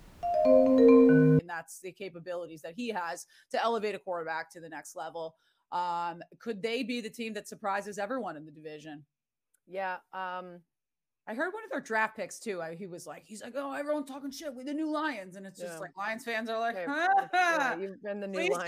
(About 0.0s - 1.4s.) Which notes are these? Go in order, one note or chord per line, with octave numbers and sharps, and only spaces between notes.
F5
D#5
C4 C5
C4
A#4
C4
D#3